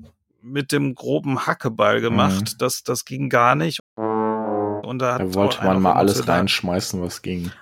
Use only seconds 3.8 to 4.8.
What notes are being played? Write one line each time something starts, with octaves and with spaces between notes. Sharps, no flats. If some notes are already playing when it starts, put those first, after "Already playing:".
A2
G#2